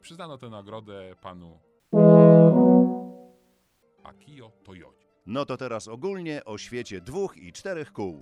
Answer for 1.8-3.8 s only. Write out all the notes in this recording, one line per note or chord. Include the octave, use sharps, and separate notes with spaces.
E3 G#3
F#3 B3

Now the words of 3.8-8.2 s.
Akio Toyodzie. No to teraz ogólnie o świecie dwóch i czterech kół.